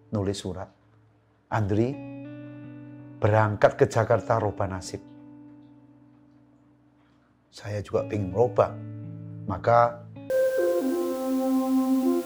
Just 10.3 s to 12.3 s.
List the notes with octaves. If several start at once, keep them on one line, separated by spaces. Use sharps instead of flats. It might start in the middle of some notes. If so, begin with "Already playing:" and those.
Already playing: C5
F4
C4
C4
F4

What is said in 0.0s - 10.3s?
nulis surat. Andri, berangkat ke Jakarta roba nasib saya juga ingin merubah. Maka